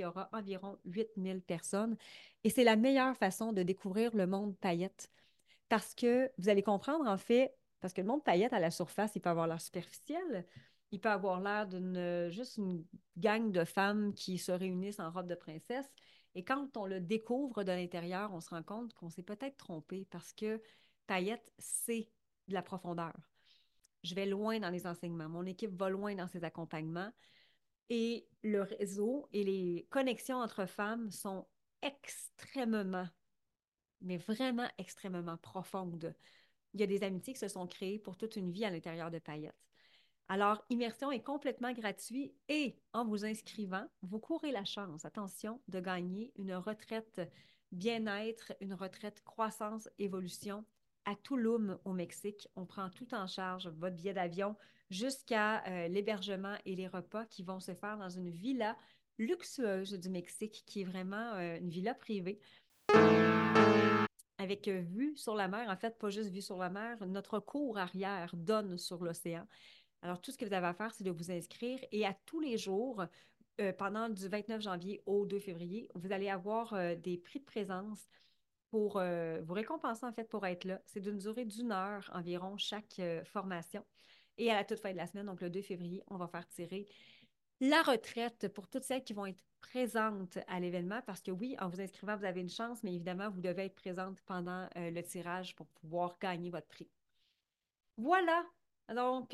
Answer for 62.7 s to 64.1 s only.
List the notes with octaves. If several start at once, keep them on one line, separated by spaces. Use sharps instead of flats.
G#4
G#2 E3 A3 A4
A2 G#3 A4